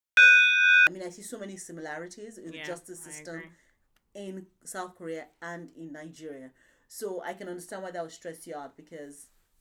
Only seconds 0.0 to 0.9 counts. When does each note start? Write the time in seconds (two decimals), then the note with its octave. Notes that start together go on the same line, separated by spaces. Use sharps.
0.17 F#6 G6 D#7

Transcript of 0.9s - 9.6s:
I mean, I see so many similarities in the justice system in South Korea and in Nigeria. So I can understand why that would stress you out because